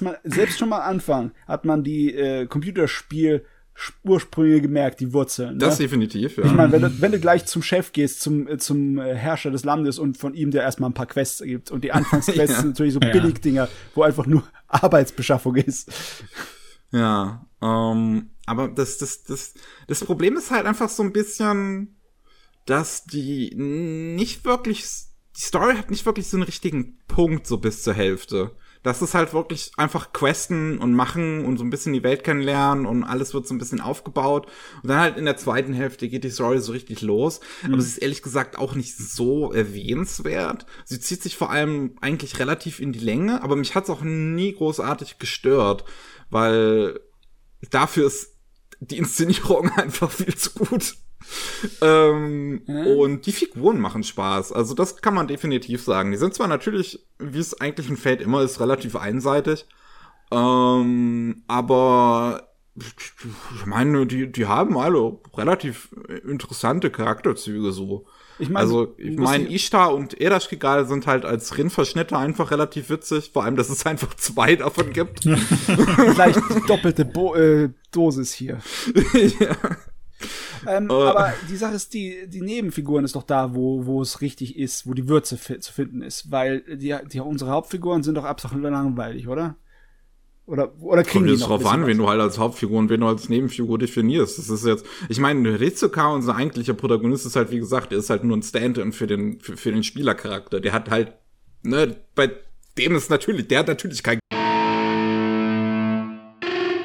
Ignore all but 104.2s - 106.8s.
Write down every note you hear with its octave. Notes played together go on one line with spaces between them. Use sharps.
A3 E4 A#5
F4 F#4